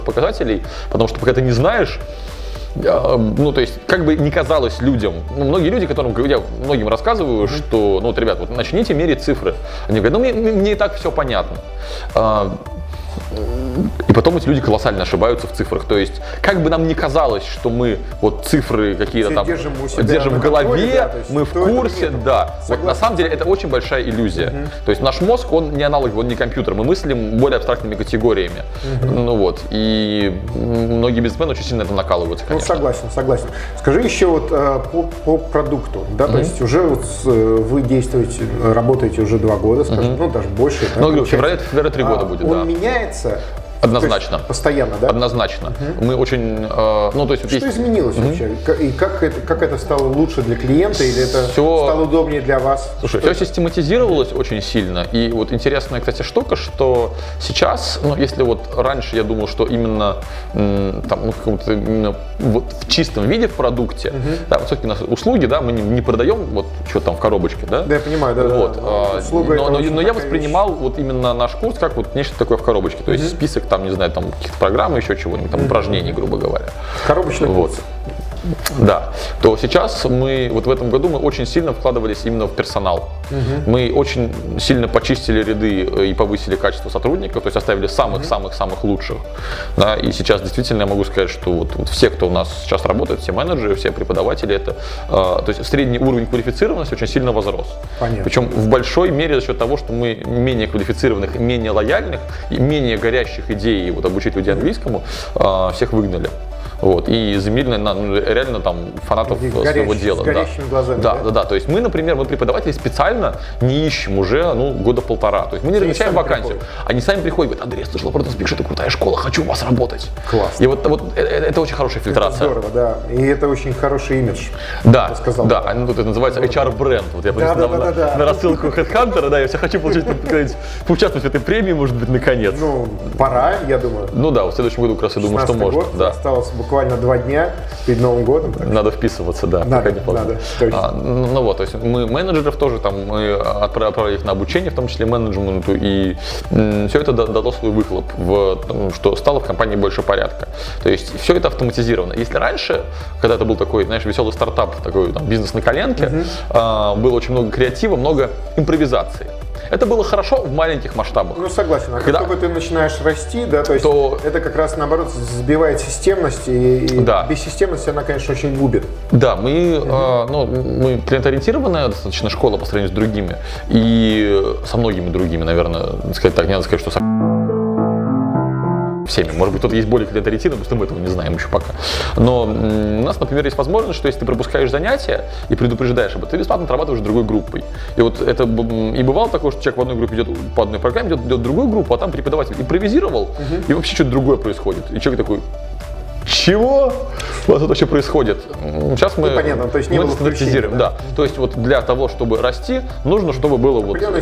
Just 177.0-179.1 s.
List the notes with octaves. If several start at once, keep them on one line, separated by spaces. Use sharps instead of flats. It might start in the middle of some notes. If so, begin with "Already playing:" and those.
Already playing: A2
A1
A3
A1
C3
C2
F3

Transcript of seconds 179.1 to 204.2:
всеми. Может быть, кто-то есть более клиенториентированный, просто мы этого не знаем еще пока. Но у нас, например, есть возможность, что если ты пропускаешь занятия и предупреждаешь об этом, ты бесплатно отрабатываешь другой группой. И вот это и бывало такое, что человек в одной группе идет по одной программе, идет, идет в другую группу, а там преподаватель импровизировал, и вообще что-то другое происходит. И человек такой, чего? Вас тут вообще происходит? Сейчас мы, Ну, понятно, то есть не мы было стандартизируем, включения, да. То есть вот для того, чтобы расти, нужно, чтобы было вот... Определенная